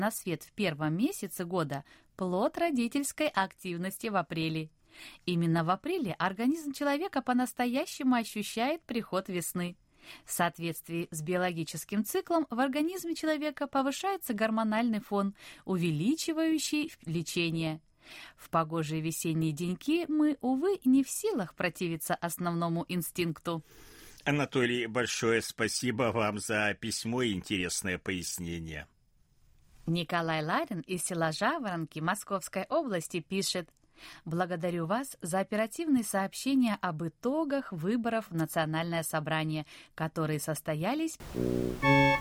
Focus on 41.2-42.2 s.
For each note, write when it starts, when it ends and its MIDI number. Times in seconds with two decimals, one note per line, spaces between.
41.35 41.72 35
41.83 42.10 49
41.83 42.14 73
41.83 42.14 81
41.83 42.14 85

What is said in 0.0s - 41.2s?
на свет в первом месяце года, плод родительской активности в апреле. Именно в апреле организм человека по-настоящему ощущает приход весны. В соответствии с биологическим циклом в организме человека повышается гормональный фон, увеличивающий лечение. В погожие весенние деньки мы, увы, не в силах противиться основному инстинкту. Анатолий, большое спасибо вам за письмо и интересное пояснение. Николай Ларин из села Жаворонки Московской области пишет Благодарю вас за оперативные сообщения об итогах выборов в Национальное собрание, которые состоялись